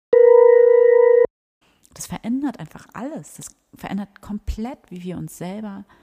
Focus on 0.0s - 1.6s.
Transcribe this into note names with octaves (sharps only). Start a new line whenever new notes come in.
A#4 B4